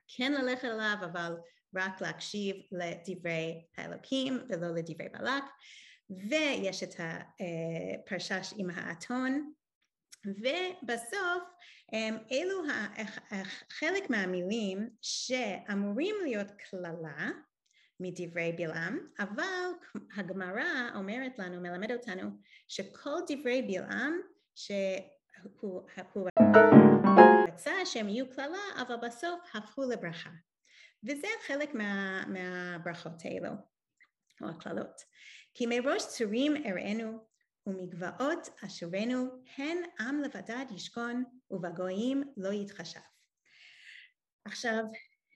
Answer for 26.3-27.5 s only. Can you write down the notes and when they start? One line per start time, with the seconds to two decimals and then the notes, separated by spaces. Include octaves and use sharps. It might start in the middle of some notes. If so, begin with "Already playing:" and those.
26.37 G#2 E5
26.54 A4 A#4 E5 A#5 E6 F#6
26.71 A2 D3 F#3 G#3 A#3
27.04 G3 C#6
27.16 F4 F#4 G#4 C5 G#5 A#5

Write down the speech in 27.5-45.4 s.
רצה שהם יהיו קללה, אבל בסוף הפכו לברכה. וזה חלק מה, מהברכות האלו, או הקללות. כי מראש צורים אראנו ומגבעות אשורנו, הן עם לבדד ישכון ובגויים לא יתחשב. עכשיו,